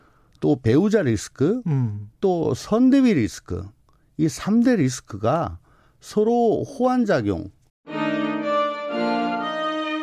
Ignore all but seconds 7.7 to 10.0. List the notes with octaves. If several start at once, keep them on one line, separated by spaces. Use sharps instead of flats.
D#3 A3 D4 D#4 D#5
D4 D5
D3 F3 A#3 D4 F4 F5
D#4 D#5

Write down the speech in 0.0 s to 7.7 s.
또 배우자 리스크, 음. 또 선대위 리스크. 이 3대 리스크가 서로 호환작용,